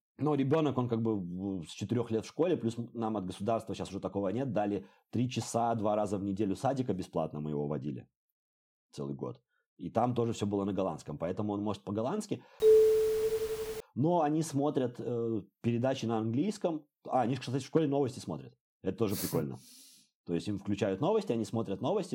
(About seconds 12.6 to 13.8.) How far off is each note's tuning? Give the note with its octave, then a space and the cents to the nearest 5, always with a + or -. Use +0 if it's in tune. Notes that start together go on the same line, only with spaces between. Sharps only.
A4 -10
A4 +35